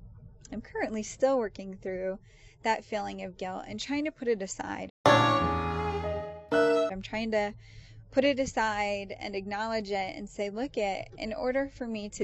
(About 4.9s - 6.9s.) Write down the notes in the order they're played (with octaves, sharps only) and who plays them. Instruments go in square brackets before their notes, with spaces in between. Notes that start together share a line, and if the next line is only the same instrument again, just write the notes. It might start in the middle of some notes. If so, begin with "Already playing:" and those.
[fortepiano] A1 A5 [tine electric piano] A#2 G#6 [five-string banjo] D4 [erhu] C#5
[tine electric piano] E2 E3 [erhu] G#4
[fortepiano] D#5
[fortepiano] D4 F#6 [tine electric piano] A#4 [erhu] E5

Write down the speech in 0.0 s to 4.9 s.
I'm currently still working through that feeling of guilt and trying to put it aside.